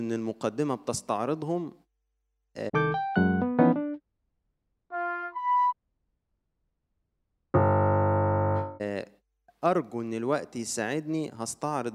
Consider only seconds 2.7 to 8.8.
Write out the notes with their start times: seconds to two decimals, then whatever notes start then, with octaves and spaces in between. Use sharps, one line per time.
2.73 C2 D#3 A4 D6 G6
2.94 G5
3.16 F#2 F#3 G#3 F#5 F#6
3.42 B3
3.59 E3 F3 B3 C#4 D#4
3.76 D4
4.91 F4
5.33 B5
7.54 G1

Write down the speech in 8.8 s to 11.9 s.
أرجو إن الوقت يساعدني هستعرض